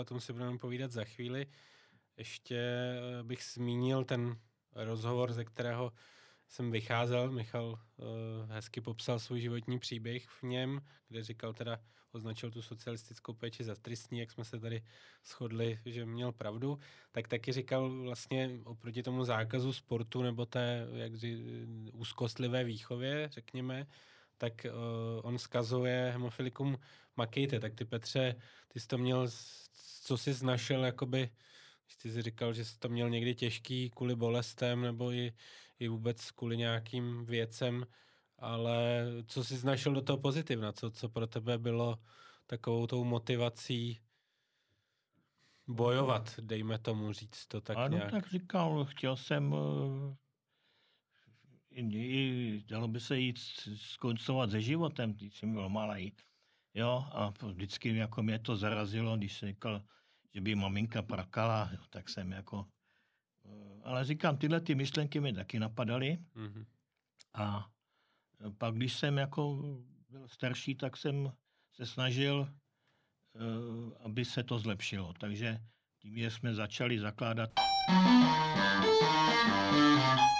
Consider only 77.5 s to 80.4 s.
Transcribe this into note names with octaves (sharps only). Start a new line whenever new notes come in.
G5
F#3
B3
D#3
G2
A4
D#3
A#3
G2
D3
C3
G#5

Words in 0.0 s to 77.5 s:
tom si budeme povídat za chvíli. Ještě eh, bych zmínil ten rozhovor, ze kterého jsem vycházel. Michal uh, hezky popsal svůj životní příběh v něm, kde říkal teda, označil tu socialistickou péči za tristní, jak jsme se tady shodli, že měl pravdu, tak taky říkal vlastně oproti tomu zákazu sportu nebo té jak ří, úzkostlivé výchově, řekněme, tak uh, on skazuje hemofilikum makejte. Tak ty Petře, ty jsi to měl, co jsi našel, jakoby, když jsi si říkal, že jsi to měl někdy těžký kvůli bolestem nebo i, i vůbec kvůli nějakým věcem, ale co jsi našel do toho pozitivna? Co, co pro tebe bylo takovou tou motivací bojovat, dejme tomu říct to tak ano, nějak. tak říkal, chtěl jsem, eh, i, dalo by se jít skoncovat se životem, když jsem byl malý. Jo, a vždycky jako mě to zarazilo, když jsem říkal, že by maminka prakala, tak jsem jako... Eh, ale říkám, tyhle ty myšlenky mi taky napadaly. Mm-hmm. A pak, když jsem jako byl starší, tak jsem se snažil, eh, aby se to zlepšilo. Takže tím, že jsme začali zakládat